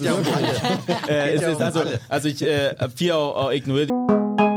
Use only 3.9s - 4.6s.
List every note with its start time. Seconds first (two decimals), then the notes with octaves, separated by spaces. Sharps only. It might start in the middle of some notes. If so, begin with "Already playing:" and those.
Already playing: B3
4.09 G#3
4.38 G#3 G#5